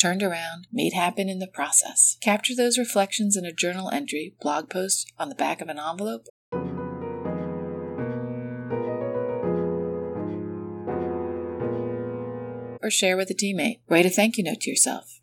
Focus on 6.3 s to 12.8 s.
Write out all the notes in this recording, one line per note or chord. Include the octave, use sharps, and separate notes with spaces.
F2 C#3 F#3 B3 B4
B4
A#4
F2 D#3 G#3 B3 G#4
B2 A#3
A#2 G#3 B3 A#4
D#5
C#5
B4
A#4
F2 F3 G#3 B3 G#4
G#2 F3 G#3
F2 F3 G#3 B3 F#4
A#2 G#3 B3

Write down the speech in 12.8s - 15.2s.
or share with a teammate. Write a thank you note to yourself.